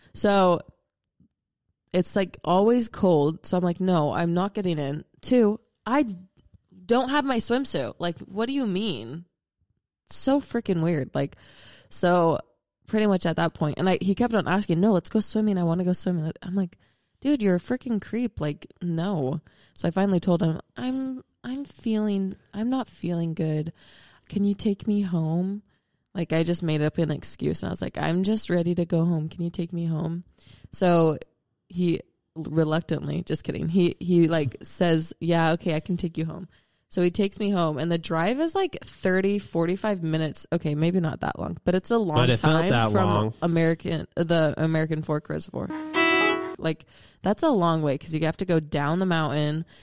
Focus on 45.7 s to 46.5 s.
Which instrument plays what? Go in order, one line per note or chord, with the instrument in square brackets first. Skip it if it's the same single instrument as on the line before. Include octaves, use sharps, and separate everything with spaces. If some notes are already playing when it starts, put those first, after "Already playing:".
Already playing: [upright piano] D#4
[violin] E4 [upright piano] F#4
[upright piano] F#4
G#4
F#4